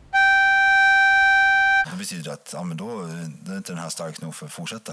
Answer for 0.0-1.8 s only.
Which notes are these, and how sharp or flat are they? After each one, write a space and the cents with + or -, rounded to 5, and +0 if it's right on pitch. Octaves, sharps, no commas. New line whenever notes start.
G5 -5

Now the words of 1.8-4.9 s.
det betyder att ja, men då, då är inte den här stark nog för att fortsätta.